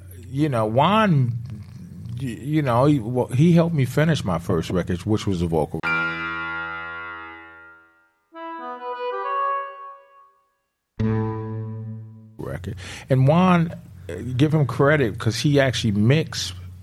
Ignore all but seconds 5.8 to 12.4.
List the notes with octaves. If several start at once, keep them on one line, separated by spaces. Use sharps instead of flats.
E2 F6 D7
E4
B3
B4
B4
G4
C#5
A2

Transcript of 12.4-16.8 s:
record. And Juan, uh, give him credit because he actually mixed